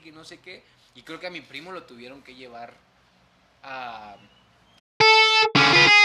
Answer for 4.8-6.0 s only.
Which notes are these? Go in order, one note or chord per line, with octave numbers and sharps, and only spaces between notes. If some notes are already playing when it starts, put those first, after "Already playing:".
A4
D3 C#4
F4 B4
G#4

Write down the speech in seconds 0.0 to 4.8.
Que no sé qué. Y creo que a mi primo lo tuvieron que llevar a...